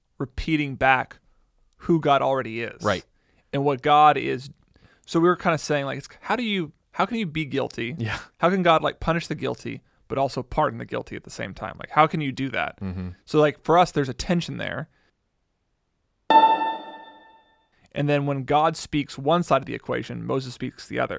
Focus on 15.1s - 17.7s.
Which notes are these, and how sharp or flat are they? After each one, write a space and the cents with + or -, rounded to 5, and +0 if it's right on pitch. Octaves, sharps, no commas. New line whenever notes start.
A5 +20